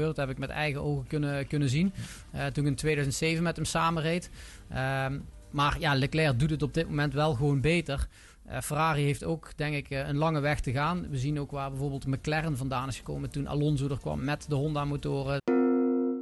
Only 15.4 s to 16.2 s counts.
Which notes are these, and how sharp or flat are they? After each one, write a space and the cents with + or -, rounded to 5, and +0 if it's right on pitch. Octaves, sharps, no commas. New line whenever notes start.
C4 -15 F4 +10 A#4 +0